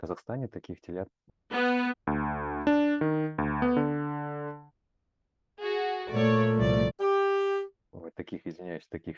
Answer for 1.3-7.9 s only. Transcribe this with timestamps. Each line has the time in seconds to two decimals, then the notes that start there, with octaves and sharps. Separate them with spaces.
1.52 B3
2.07 D2
2.67 D4
3.01 D#3
3.38 D2
3.62 B3
3.77 D3
5.60 F#4 G#4
6.10 A#2 A3 C#5 D5
6.57 C2 F3 D5
7.00 G4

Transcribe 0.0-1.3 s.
Казахстане таких телят,